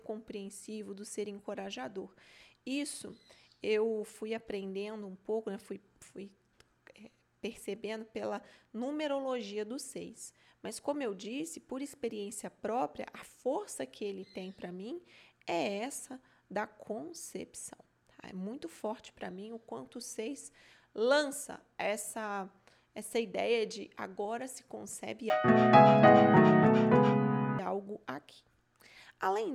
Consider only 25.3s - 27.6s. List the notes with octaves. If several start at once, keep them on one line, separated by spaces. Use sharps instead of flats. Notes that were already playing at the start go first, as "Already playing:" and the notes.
Already playing: D#5 F#5
B2 A3
C#3 G#3 B3 E5 G#5
A2 G#3 B3 D#5 F#5
D#3 F#3 A3
B2 A3 A4
C#3 G#3 B3 B4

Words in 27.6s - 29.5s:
algo aqui. Além